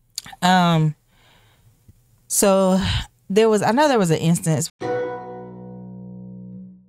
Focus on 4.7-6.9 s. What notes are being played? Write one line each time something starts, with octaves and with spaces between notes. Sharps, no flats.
B1 F#4 B4 F#5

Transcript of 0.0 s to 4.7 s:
Um. So there was, I know there was an instance